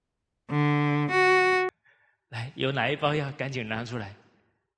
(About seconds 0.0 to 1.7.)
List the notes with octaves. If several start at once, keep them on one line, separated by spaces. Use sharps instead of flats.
D3
F#4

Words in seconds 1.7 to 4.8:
来，有哪一包药？赶紧拿出来！